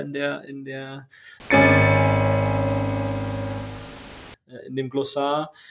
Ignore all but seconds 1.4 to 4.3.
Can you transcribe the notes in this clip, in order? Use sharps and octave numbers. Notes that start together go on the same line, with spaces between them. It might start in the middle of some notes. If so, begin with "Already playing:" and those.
G#1 C#4 A6 C#7